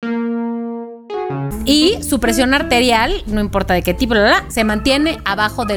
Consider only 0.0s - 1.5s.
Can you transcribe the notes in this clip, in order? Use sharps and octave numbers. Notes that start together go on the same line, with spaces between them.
A#3
F#4 G#4
C#3